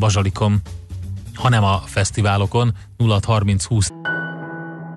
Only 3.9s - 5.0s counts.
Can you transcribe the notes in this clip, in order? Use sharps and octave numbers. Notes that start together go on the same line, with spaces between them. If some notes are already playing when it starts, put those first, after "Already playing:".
Already playing: E3
E3 F#6
E3
E3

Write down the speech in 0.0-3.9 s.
Bazsalikom, hanem a fesztiválokon 0630 20